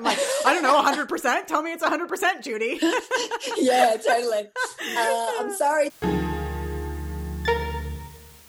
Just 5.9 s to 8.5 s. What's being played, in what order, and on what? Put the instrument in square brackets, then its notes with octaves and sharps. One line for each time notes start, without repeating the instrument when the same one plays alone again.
[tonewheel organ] D2 [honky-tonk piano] D#3 F3 G#4
[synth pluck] A#4 A6